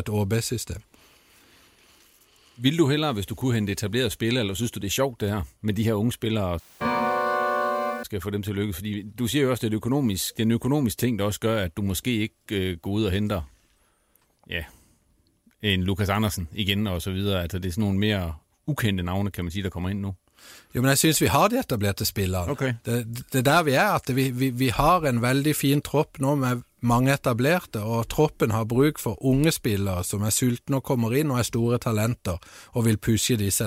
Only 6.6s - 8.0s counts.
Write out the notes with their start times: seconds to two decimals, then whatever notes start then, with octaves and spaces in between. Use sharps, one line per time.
6.81 A#3 B3 F#4 C5 D5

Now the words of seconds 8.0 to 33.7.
skal få dem til at lykkes? Fordi du siger jo også, at det er, økonomisk, det er en økonomisk ting, der også gør, at du måske ikke øh, går ud og henter ja, en Lukas Andersen igen og så videre. Altså det er sådan nogle mere ukendte navne, kan man sige, der kommer ind nu. Jo, men jeg synes vi har de etablerte spillerne. Okay. Det, det er der vi er, at vi, vi, vi har en veldig fin tropp nå med mange etablerte, og troppen har bruk for unge spillere som er sultne og kommer inn og er store talenter, og vil pushe disse